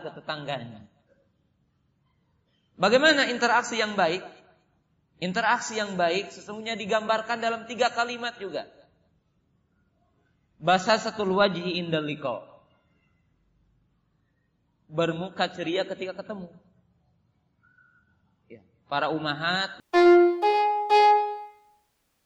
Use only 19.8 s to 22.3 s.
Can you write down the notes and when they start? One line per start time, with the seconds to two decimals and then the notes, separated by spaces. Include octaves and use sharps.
19.94 F4
20.43 G#4
20.91 G#4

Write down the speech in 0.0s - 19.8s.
ke tetangganya. Bagaimana interaksi yang baik? Interaksi yang baik sesungguhnya digambarkan dalam tiga kalimat juga. Bahasa satu wajhi indal Bermuka ceria ketika ketemu. Para umahat